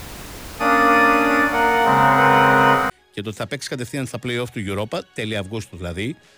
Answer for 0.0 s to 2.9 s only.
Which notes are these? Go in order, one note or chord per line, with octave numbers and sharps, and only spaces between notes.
A#3 C#4 D4 D5 D#6
A#3 A#4 F#5
C#3 G#3 C4
A#4 B4 F#5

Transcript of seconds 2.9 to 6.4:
Και το ότι θα παίξει κατευθείαν στα play-off του Europa, τέλη Αυγούστου δηλαδή,